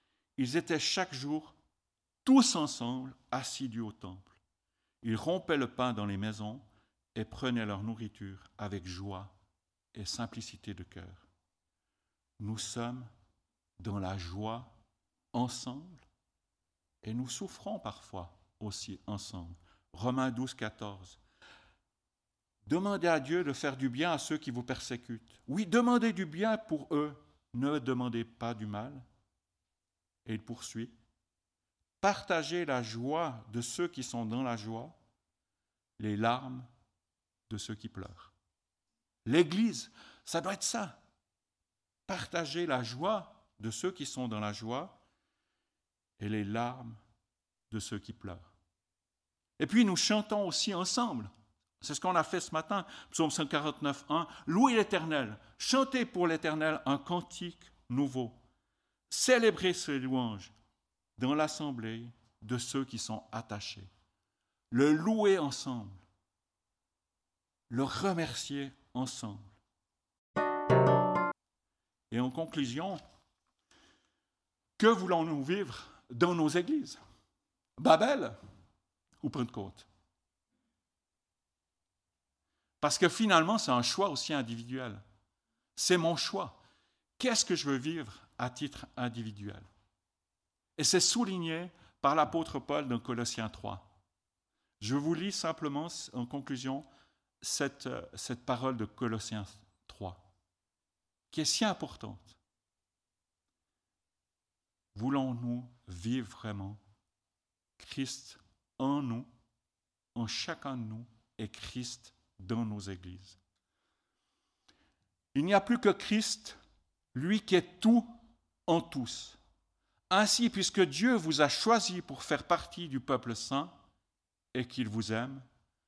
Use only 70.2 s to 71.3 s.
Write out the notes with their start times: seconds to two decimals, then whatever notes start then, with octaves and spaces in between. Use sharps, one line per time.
70.36 D4 F#4 D#5
70.70 C3 D#3 F#3
70.87 D4
71.15 F4